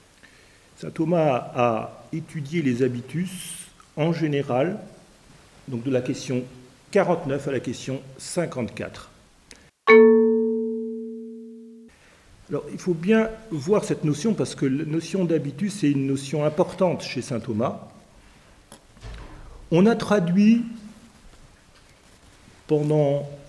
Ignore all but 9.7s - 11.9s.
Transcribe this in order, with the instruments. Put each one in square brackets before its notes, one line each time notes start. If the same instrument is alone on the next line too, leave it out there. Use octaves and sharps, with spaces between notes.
[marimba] A#3 A4 C#6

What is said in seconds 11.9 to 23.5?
Alors, il faut bien voir cette notion parce que la notion d'habitus est une notion importante chez saint Thomas. On a traduit pendant